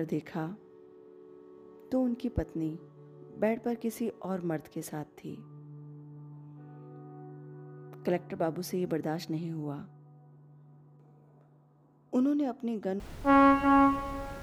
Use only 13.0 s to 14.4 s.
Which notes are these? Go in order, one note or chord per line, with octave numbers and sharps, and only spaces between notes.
C#4
C#4